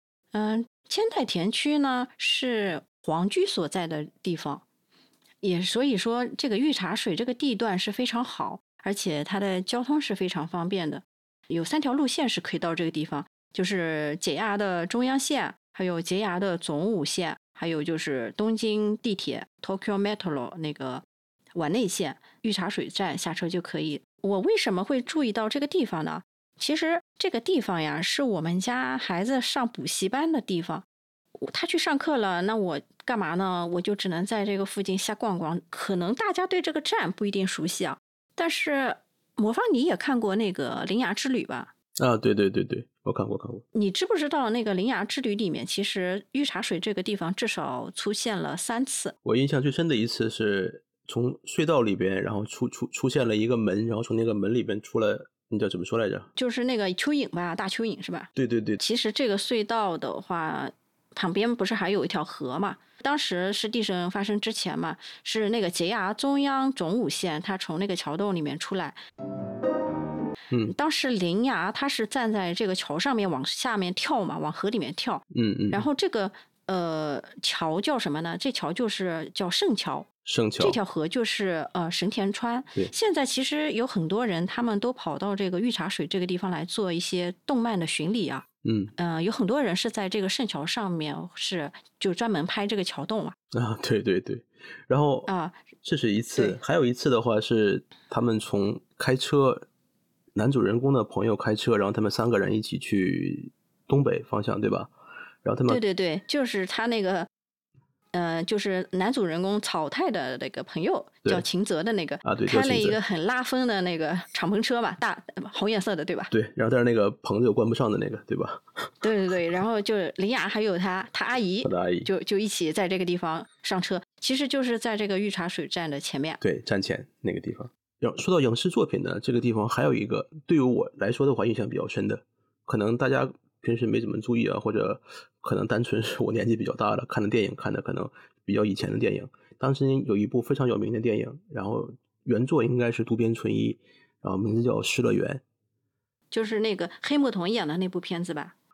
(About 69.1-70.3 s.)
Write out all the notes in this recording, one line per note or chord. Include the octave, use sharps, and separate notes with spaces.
G2 C3 E5
A#2
F#2 C4 D#4 E4 A#5
D#2
D3 A3 B3